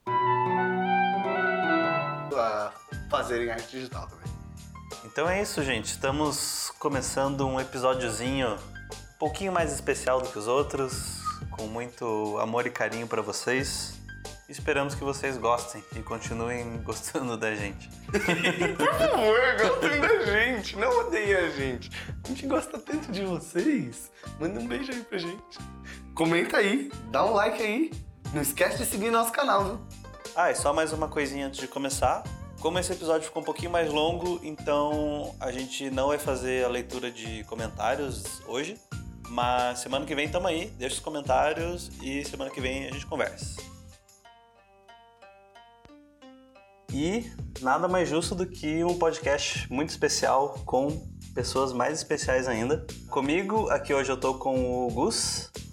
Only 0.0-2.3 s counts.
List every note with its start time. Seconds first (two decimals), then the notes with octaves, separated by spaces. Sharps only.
0.06 B2 B5
0.27 A5
0.46 F#3 A5
0.56 F#5
0.76 F#5
0.85 G5
1.13 G3
1.24 F#3 E5
1.35 F#5
1.47 E5
1.57 F#5
1.63 E3
1.69 E5
1.83 D3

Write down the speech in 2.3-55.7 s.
a fazerem arte digital também. Então é isso, gente. Estamos começando um episódiozinho um pouquinho mais especial do que os outros, com muito amor e carinho para vocês. Esperamos que vocês gostem e continuem gostando da gente. Por favor, gostem da gente, não odeiem a gente. A gente gosta tanto de vocês. Manda um beijo aí pra gente. Comenta aí, dá um like aí. Não esquece de seguir nosso canal, viu? Ah, e só mais uma coisinha antes de começar. Como esse episódio ficou um pouquinho mais longo, então a gente não vai fazer a leitura de comentários hoje. Mas semana que vem tamo aí, deixa os comentários e semana que vem a gente conversa. E nada mais justo do que um podcast muito especial com pessoas mais especiais ainda. Comigo, aqui hoje eu tô com o Gus.